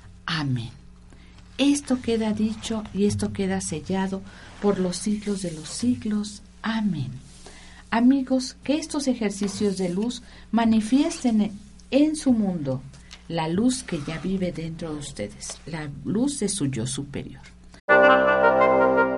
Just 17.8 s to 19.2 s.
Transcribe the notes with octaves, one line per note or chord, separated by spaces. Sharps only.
C2 C3 G3 D4
D4
C4
D4
A#4
C5
A#4
A#4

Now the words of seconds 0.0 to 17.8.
Amén. Esto queda dicho y esto queda sellado por los siglos de los siglos. Amén. Amigos, que estos ejercicios de luz manifiesten en su mundo la luz que ya vive dentro de ustedes, la luz de su yo superior.